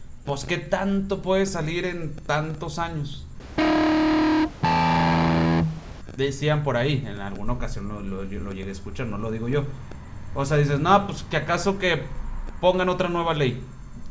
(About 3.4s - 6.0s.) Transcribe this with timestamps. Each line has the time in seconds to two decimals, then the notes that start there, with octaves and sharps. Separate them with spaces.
3.58 D#4 F4
4.63 E2 A5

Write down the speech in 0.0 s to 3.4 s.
pues qué tanto puede salir en tantos años.